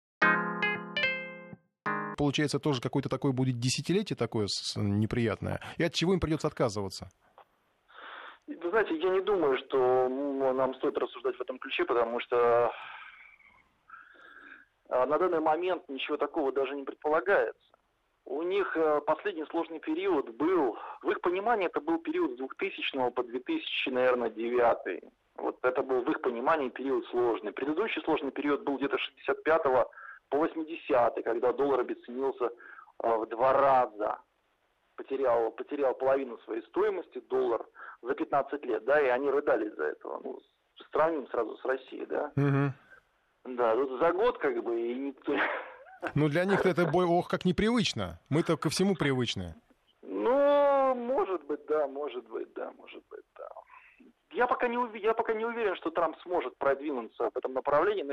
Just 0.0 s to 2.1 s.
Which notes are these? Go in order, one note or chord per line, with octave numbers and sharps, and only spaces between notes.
F3 G#3 B3 D#4
G#4
D5
C5
D#3 G#3 D4